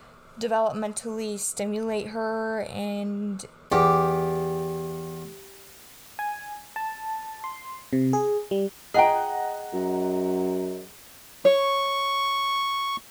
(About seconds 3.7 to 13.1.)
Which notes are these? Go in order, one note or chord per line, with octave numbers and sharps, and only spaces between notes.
E2 G4
G#5
A5
C6
C3
G#4
G3
G#4 D#5 F#5 G5 A#5
F#2
C#5 C#6